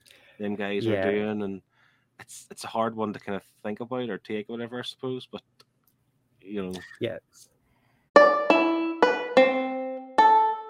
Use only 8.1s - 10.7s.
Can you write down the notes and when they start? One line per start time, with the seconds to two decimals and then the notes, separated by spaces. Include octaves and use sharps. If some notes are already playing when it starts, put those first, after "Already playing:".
8.16 D5
8.50 E4
9.02 B4
9.37 C4
10.18 A4